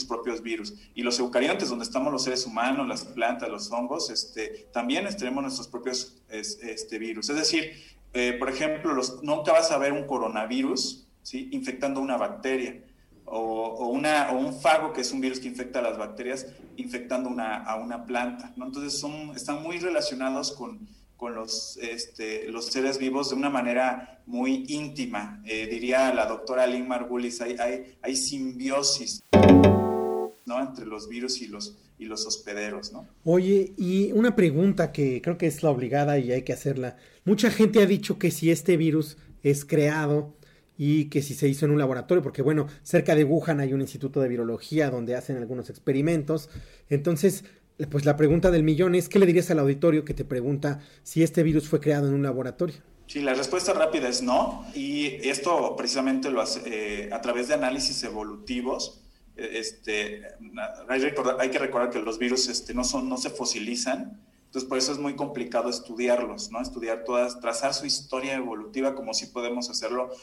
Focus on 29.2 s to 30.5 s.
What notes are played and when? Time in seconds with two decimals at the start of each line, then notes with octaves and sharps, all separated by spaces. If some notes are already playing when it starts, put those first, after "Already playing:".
29.33 G2 A3 C4 F#4 A4
29.43 G2
29.49 F#2
29.64 G2